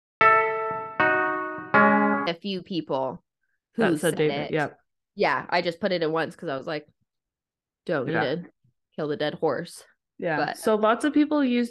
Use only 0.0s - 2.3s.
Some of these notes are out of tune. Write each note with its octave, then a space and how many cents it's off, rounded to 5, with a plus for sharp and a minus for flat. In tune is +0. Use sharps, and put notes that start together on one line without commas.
A4 +10 E5 -10
D#4 +0 F#4 -5
G#3 +0 C#4 +20